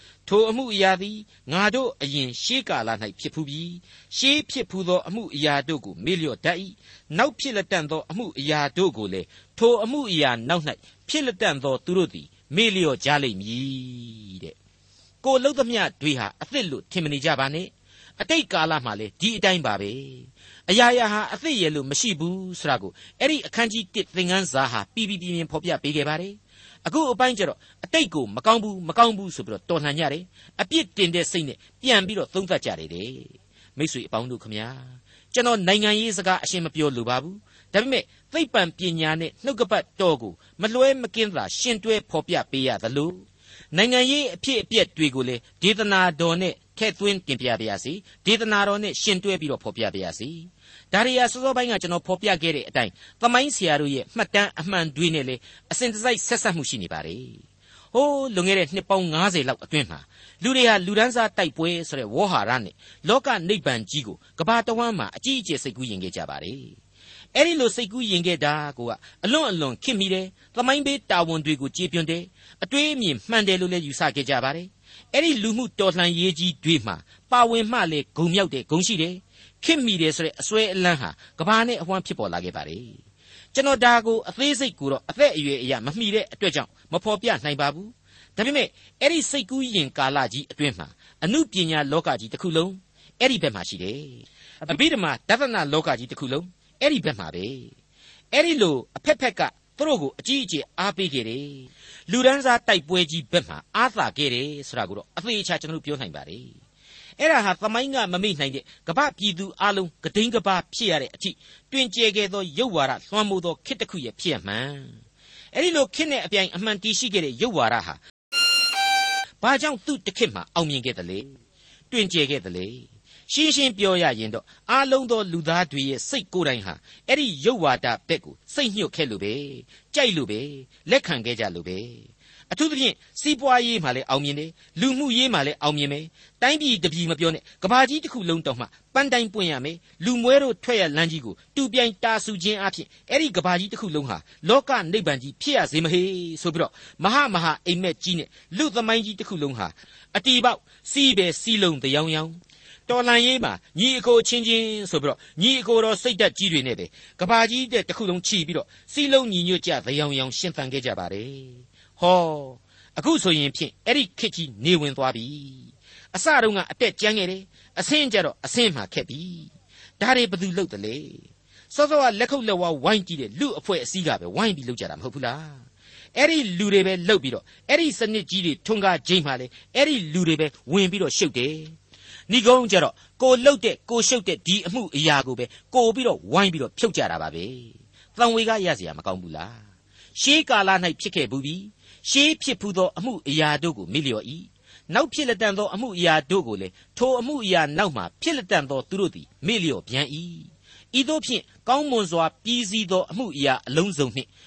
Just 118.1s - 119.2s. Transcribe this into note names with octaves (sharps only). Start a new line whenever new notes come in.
F6
G5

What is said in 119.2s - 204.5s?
ဘာကြောင့်သူ့တစ်ခေတ်မှာအောင်မြင်ခဲ့သလဲတွင်ကျဲခဲ့သလဲရှင်းရှင်းပြောရရင်တော့အားလုံးသောလူသားတွေရဲ့စိတ်ကိုယ်တိုင်ဟာအဲ့ဒီရုပ်ဝါဒဘက်ကိုစိတ်ညှို့ခဲ့လို့ပဲကြိုက်လို့ပဲလက်ခံခဲ့ကြလို့ပဲအထူးသဖြင့်စီးပွားရေးမှာလည်းအောင်မြင်တယ်လူမှုရေးမှာလည်းအောင်မြင်မယ်တိုင်းပြည်တပြည်မပြောနဲ့ကဘာကြီးတစ်ခုလုံးတောင်မှပန်းတိုင်းပွင့်ရမယ်လူမွဲတို့ထွက်ရလမ်းကြီးကိုတူပြိုင်တာဆူခြင်းအဖြစ်အဲ့ဒီကဘာကြီးတစ်ခုလုံးဟာလောကနိဗ္ဗာန်ကြီးဖြစ်ရစေမဟေဆိုပြီးတော့မဟာမဟာအိမ်မက်ကြီးနဲ့လူသမိုင်းကြီးတစ်ခုလုံးဟာအတီပေါက်စီးပဲစီးလုံးတယောင်ယောင်တော်လန်ရေးမှာညီအကိုချင်းချင်းဆိုပြီးတော့ညီအကိုတော်စိတ်တက်ကြီးတွေနဲ့ပဲကဘာကြီးတဲ့တစ်ခုလုံးချီပြီးတော့စီလုံးညီညွတ်ကြသယောင်ယောင်ရှင်းသန်ခဲ့ကြပါတယ်ဟောအခုဆိုရင်ဖြင့်အဲ့ဒီခစ်ကြီးနေဝင်သွားပြီအစတုန်းကအတက်ကြမ်းခဲ့တယ်အဆင်းကြတော့အဆင်းမှခက်ပြီဒါတွေဘယ်သူလုပ်တယ်လဲစောစောကလက်ခုပ်လက်ဝါးဝိုင်းကြည့်တဲ့လူအဖွဲ့အစည်းကပဲဝိုင်းပြီးလုပ်ကြတာမဟုတ်ဘူးလားအဲ့ဒီလူတွေပဲလှုပ်ပြီးတော့အဲ့ဒီစနစ်ကြီးတွေထွန်းကားခြင်းပါလေအဲ့ဒီလူတွေပဲဝင်ပြီးတော့ရှုပ်တယ်ဏိကုံးကြတော့ကိုလှုပ်တဲ့ကိုရှုပ်တဲ့ဒီအမှုအရာကိုပဲကိုပြီးတော့ဝိုင်းပြီးတော့ဖြုတ်ကြတာပါပဲ။တန်ဝေကရเสียမကောင်းဘူးလား။ရှေးကာလ၌ဖြစ်ခဲ့ဘူးပြီ။ရှေးဖြစ်ဘူးသောအမှုအရာတို့ကိုမေ့လျော့၏။နောက်ဖြစ်လက်တန်သောအမှုအရာတို့ကိုလေထိုအမှုအရာနောက်မှာဖြစ်လက်တန်သောသူတို့သည်မေ့လျော့ပြန်၏။ဤသို့ဖြင့်ကောင်းမွန်စွာပြီးစီးသောအမှုအရာအလုံးစုံနှင့်